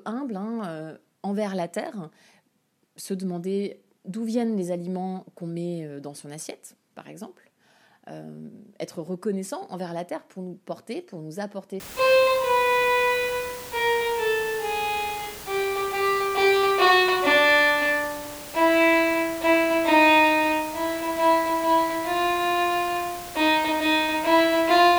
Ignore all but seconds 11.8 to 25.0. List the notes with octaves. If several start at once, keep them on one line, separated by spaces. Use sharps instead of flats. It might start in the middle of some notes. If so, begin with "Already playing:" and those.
C5
B4
A#4
A4
G#4
G4
G4
G4
F#4
D4
E4
E4
D#4
E4
E4
E4
F4
D#4
D#4
E4
F4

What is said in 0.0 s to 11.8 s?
humble hein, euh, envers la terre, se demander d'où viennent les aliments qu'on met euh, dans son assiette, par exemple. être reconnaissant envers la terre pour nous porter, pour nous apporter